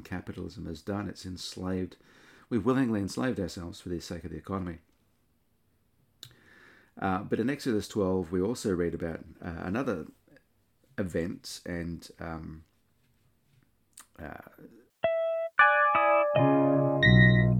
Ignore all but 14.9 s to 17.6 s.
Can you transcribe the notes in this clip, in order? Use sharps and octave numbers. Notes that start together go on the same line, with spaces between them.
E5
D5 G#5 F#6
E4 D#6
C#3 F4 D#5
B1 A#6 B6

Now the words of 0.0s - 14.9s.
capitalism has done. It's enslaved, we've willingly enslaved ourselves for the sake of the economy. Uh, but in Exodus 12, we also read about uh, another event and um, uh,